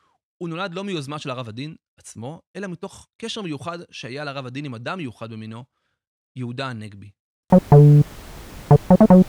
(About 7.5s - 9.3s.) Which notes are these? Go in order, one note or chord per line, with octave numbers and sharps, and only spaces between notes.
F#3
D3
D3
F#3
A3
F#3